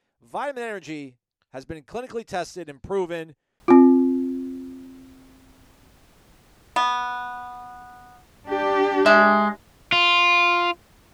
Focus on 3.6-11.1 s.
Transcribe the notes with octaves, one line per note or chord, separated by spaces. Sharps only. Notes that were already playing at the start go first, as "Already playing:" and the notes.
C4 F4
B3
D4 G4
G#3 E5
F4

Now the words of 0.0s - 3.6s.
Vitamin Energy has been clinically tested and proven